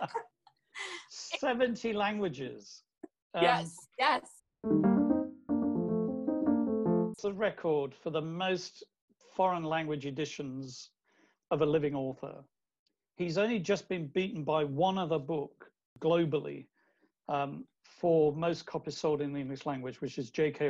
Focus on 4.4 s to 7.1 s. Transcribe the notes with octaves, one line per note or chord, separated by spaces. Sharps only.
A3
D#3 G3
G3 A#3
A#3 D4
C4 D#4
A#3 D4
A#3 D4
F3 A3
F3 A3
A3 C4
C4 D#4
D#4
A#3 D4
A3 C4
F3 A3